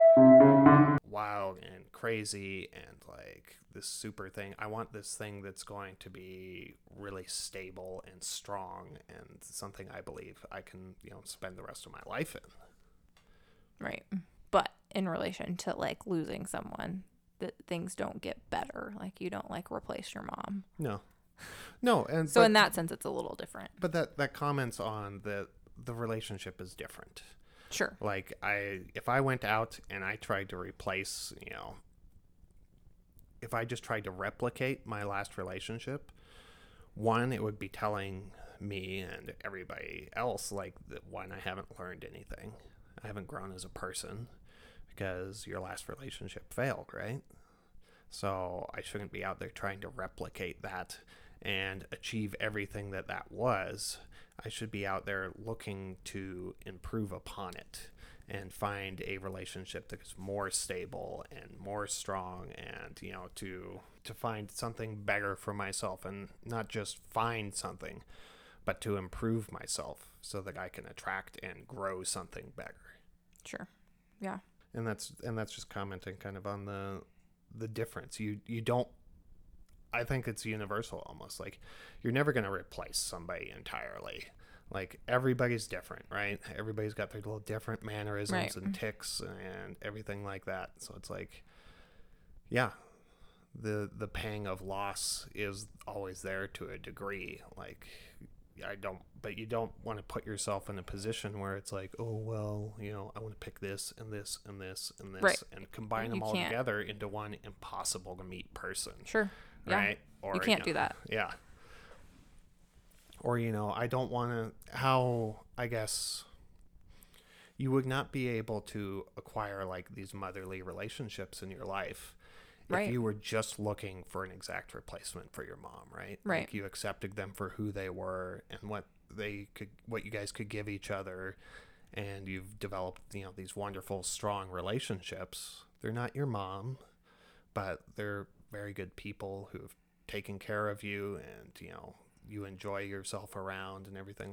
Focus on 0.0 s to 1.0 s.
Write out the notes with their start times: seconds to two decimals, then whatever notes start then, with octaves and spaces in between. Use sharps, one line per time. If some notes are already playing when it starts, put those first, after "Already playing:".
Already playing: E5
0.17 C3
0.40 C#3
0.66 D3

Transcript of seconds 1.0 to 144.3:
wild and crazy and like this super thing i want this thing that's going to be really stable and strong and something i believe i can you know spend the rest of my life in Right. But in relation to like losing someone, that things don't get better. Like you don't like replace your mom. no no and So but, in that sense, it's a little different. but that that comments on that the relationship is different Sure. Like I if I went out and I tried to replace, you know, if I just tried to replicate my last relationship, one it would be telling me and everybody else like that one I haven't learned anything. I haven't grown as a person because your last relationship failed, right? So I shouldn't be out there trying to replicate that and achieve everything that that was. I should be out there looking to improve upon it and find a relationship that is more stable and more strong and you know to to find something better for myself and not just find something but to improve myself so that I can attract and grow something better Sure. Yeah. and that's and that's just commenting kind of on the the difference you you don't i think it's universal almost like you're never going to replace somebody entirely like everybody's different right everybody's got their little different mannerisms Right. and ticks and everything like that so it's like yeah the the pang of loss is always there to a degree like I don't but you don't want to put yourself in a position where it's like oh well you know I want to pick this and this and this and this Right. and combine them You all can't. together into one impossible to meet person Sure. Yeah. right you can't know, do that. yeah or you know I don't want to how I guess you would not be able to acquire like these motherly relationships in your life Right. if you were just looking for an exact replacement for your mom, right? Right. Like you accepted them for who they were and what they could, what you guys could give each other, and you've developed, you know, these wonderful, strong relationships. They're not your mom, but they're very good people who've taken care of you, and you know, you enjoy yourself around and everything